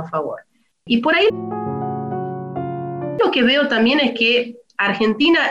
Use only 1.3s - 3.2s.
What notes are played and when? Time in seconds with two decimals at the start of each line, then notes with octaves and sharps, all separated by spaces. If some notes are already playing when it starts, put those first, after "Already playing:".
Already playing: A2 F3 F#4 F#5
1.51 G#4 G#5
1.66 C#3
1.81 F#4 F#5
2.11 F#3 F#4 F#5
2.56 C#3 F4 F5
3.01 F3 D4 D5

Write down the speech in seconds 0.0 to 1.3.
a favor. Y por ahí